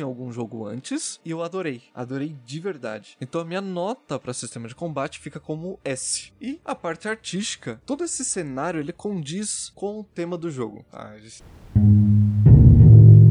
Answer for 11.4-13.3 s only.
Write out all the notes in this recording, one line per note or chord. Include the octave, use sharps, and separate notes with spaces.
G#2
E1 C2 A#2 D3
A2 D#3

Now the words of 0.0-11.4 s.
algum jogo antes e eu adorei. Adorei de verdade. Então a minha nota para sistema de combate fica como S. E a parte artística, todo esse cenário ele condiz com o tema do jogo. Tá? Eles